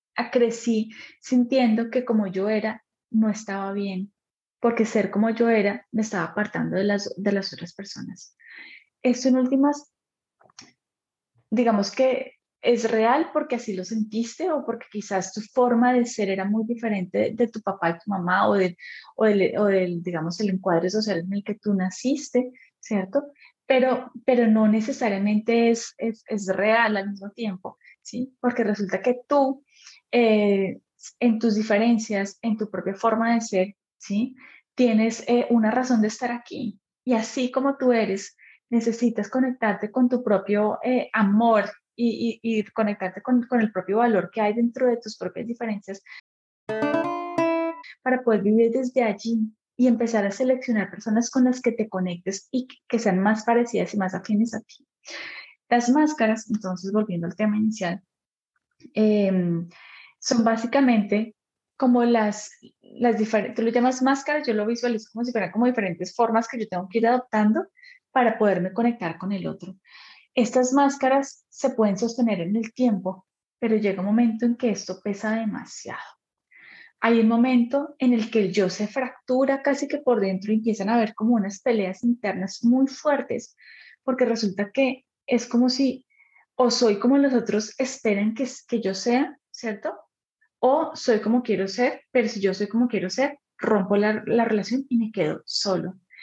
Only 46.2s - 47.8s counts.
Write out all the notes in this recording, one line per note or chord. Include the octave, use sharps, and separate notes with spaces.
A3
D4
E4
F4
E4